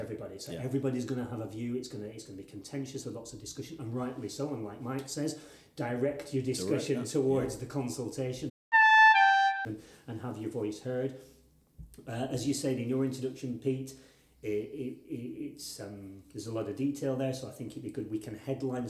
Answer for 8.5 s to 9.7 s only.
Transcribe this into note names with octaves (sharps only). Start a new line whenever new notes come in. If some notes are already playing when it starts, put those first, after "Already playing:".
A5
G5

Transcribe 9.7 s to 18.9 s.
and, and have your voice heard. Uh, as you said in your introduction, Pete, it, it, it- it's um, there's a lot of detail there, so I think it'd be good we can headline